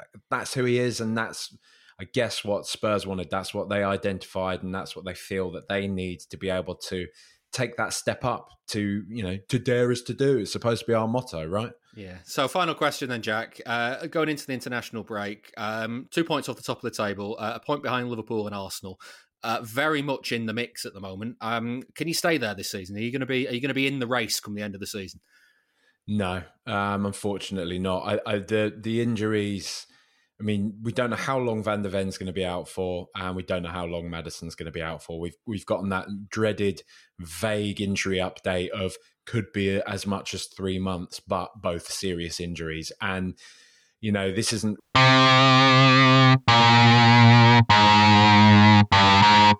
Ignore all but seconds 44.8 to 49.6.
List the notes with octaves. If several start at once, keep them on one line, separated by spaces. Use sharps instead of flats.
C3
A#2
G#2
G2
G#2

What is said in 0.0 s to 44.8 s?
that's who he is, and that's I guess what Spurs wanted. That's what they identified, and that's what they feel that they need to be able to take that step up to you know to dare us to do. It's supposed to be our motto, right? Yeah. So, final question then, Jack. Uh, going into the international break, um, two points off the top of the table, uh, a point behind Liverpool and Arsenal. Uh, very much in the mix at the moment. Um, can you stay there this season? Are you going to be Are you going to be in the race come the end of the season? No, um, unfortunately not. I, I, the the injuries. I mean, we don't know how long Van der Ven's going to be out for, and we don't know how long Maddison's going to be out for. We've we've gotten that dreaded, vague injury update of could be as much as three months, but both serious injuries. And you know, this isn't.